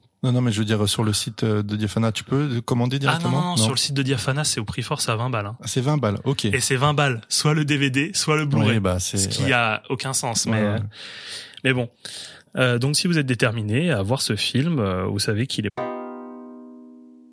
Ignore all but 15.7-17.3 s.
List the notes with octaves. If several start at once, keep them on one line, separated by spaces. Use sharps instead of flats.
B3 D#4 F4 G4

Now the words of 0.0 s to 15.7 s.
Non, non, mais je veux dire, sur le site euh, de Diafana, tu peux commander Ah non, directement non, non, sur le site de Diafana, c'est au prix fort, c'est à 20 balles. Hein. Ah, c'est 20 balles, ok. Et c'est 20 balles, soit le DVD, soit le Blu-ray. Oui, bah, ce qui ouais. a aucun sens. Mais, ouais. mais bon. Euh, donc si vous êtes déterminé à voir ce film, euh, vous savez qu'il est